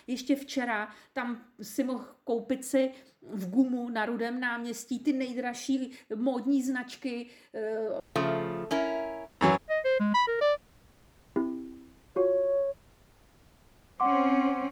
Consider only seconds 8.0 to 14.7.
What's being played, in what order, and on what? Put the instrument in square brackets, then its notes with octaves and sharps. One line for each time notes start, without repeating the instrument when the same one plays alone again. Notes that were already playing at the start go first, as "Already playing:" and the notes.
[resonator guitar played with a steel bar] C#3 F3 A3
C#4 E4 A#4
[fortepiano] F#2 E3 F#3
[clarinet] D#5
C5
G#3
B5
A#4
D5
[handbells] C4 E4 G4
[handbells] F4 F#4 [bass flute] C#5
[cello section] C4 C#4 [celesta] F#5 C6 D6